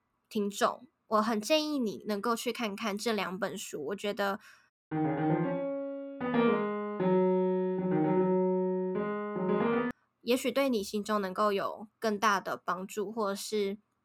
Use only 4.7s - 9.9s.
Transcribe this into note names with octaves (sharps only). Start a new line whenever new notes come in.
D#3
C#3
D#3
F3
C#4
B3
A#3
G#3
F#3
F#3
D#3
F#3
F#3
G#3
F#3
G#3
A#3
B3